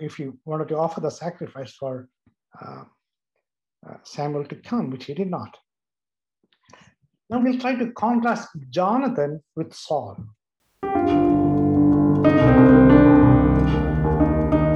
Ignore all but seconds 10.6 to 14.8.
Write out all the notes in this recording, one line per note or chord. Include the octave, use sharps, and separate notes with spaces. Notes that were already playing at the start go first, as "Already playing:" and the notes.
G4
G2 F4
G1
G1
D3
G2
G1
G1
D3
C3 D#4
C2
C4
C2
C4
D#3
C3 D4
C2
C2
D#3
D#3
D#2
D#3
D#2
D#3 D#4
D#2
D#3 D#4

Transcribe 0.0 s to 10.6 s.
if he wanted to offer the sacrifice for uh, uh, Samuel to come, which he did not. Now we'll try to contrast Jonathan with Saul.